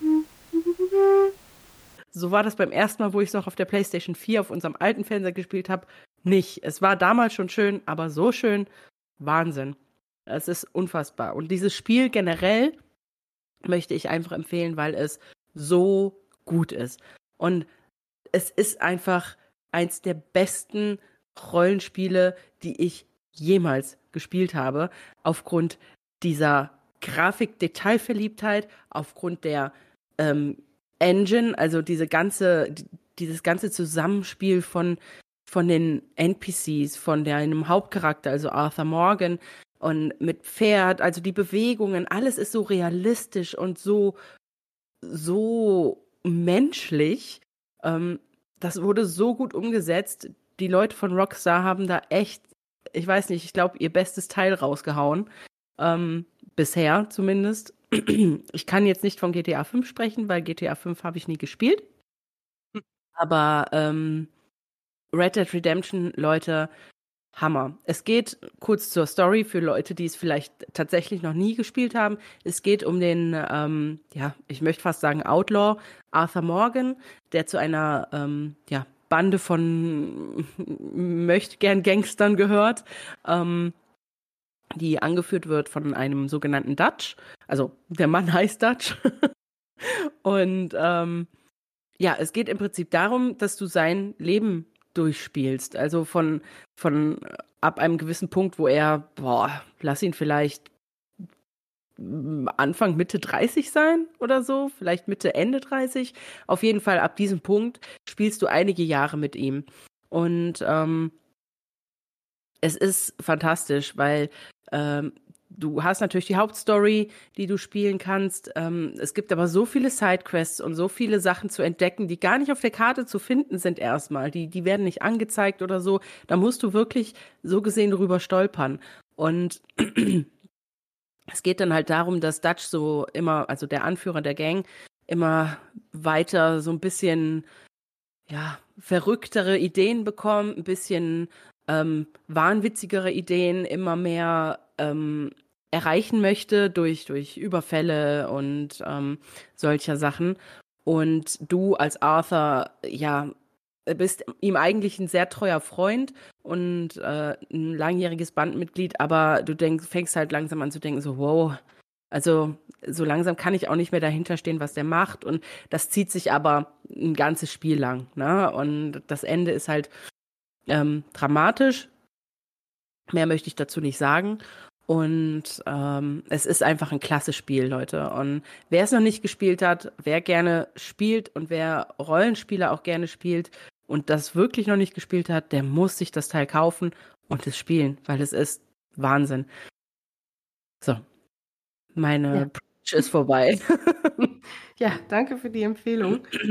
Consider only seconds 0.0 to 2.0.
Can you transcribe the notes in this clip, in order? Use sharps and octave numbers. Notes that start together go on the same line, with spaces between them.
D#4
E4
F4
F#4
G4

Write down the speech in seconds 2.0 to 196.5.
So war das beim ersten Mal, wo ich es noch auf der PlayStation 4 auf unserem alten Fernseher gespielt habe, nicht. Es war damals schon schön, aber so schön, Wahnsinn. Es ist unfassbar. Und dieses Spiel generell möchte ich einfach empfehlen, weil es so gut ist. Und es ist einfach eins der besten Rollenspiele, die ich jemals gespielt habe, aufgrund dieser Grafik-Detailverliebtheit, aufgrund der ähm, Engine, also diese ganze, die- dieses ganze Zusammenspiel von, von den NPCs, von deinem Hauptcharakter, also Arthur Morgan, und mit Pferd, also die Bewegungen, alles ist so realistisch und so, so menschlich. Ähm, das wurde so gut umgesetzt. Die Leute von Rockstar haben da echt, ich weiß nicht, ich glaube, ihr bestes Teil rausgehauen. Ähm, bisher zumindest. Ich kann jetzt nicht von GTA 5 sprechen, weil GTA 5 habe ich nie gespielt. Aber ähm, Red Dead Redemption, Leute, Hammer. Es geht kurz zur Story für Leute, die es vielleicht tatsächlich noch nie gespielt haben. Es geht um den, ähm, ja, ich möchte fast sagen Outlaw Arthur Morgan, der zu einer, ähm, ja, Bande von möchte gern Gangstern gehört, ähm, die angeführt wird von einem sogenannten Dutch. Also der Mann heißt Dutch. Und ähm, ja, es geht im Prinzip darum, dass du sein Leben durchspielst. Also von, von ab einem gewissen Punkt, wo er, boah, lass ihn vielleicht Anfang, Mitte 30 sein oder so, vielleicht Mitte, Ende 30. Auf jeden Fall ab diesem Punkt spielst du einige Jahre mit ihm. Und ähm, es ist fantastisch, weil ähm, du hast natürlich die Hauptstory, die du spielen kannst. Ähm, es gibt aber so viele Sidequests und so viele Sachen zu entdecken, die gar nicht auf der Karte zu finden sind erstmal. Die, die werden nicht angezeigt oder so. Da musst du wirklich so gesehen drüber stolpern. Und es geht dann halt darum, dass Dutch so immer, also der Anführer der Gang, immer weiter so ein bisschen, ja, verrücktere Ideen bekommt, ein bisschen ähm, wahnwitzigere Ideen, immer mehr ähm, erreichen möchte durch, durch Überfälle und ähm, solcher Sachen. Und du als Arthur, ja, bist ihm eigentlich ein sehr treuer Freund und äh, ein langjähriges Bandmitglied, aber du denkst, fängst halt langsam an zu denken, so, wow, also so langsam kann ich auch nicht mehr dahinter stehen, was der macht. Und das zieht sich aber ein ganzes Spiel lang. Ne? Und das Ende ist halt ähm, dramatisch. Mehr möchte ich dazu nicht sagen. Und ähm, es ist einfach ein klasse Spiel, Leute. Und wer es noch nicht gespielt hat, wer gerne spielt und wer Rollenspiele auch gerne spielt und das wirklich noch nicht gespielt hat, der muss sich das Teil kaufen und es spielen, weil es ist Wahnsinn. So, meine ja. Preach ist vorbei. ja, danke für die Empfehlung.